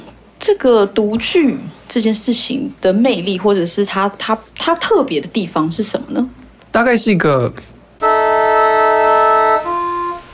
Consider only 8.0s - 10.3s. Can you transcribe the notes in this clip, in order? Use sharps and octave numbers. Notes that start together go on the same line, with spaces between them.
D#4 A4 E5
F4